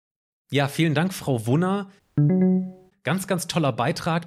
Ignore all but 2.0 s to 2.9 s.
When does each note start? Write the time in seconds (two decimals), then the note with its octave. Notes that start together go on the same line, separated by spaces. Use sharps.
2.18 D3
2.29 F#3
2.41 F#3